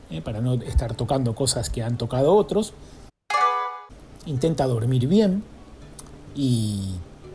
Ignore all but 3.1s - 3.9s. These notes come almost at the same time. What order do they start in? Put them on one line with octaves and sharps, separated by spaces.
G#4 D5 F#5 B4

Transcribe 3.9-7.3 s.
Intenta dormir bien, y,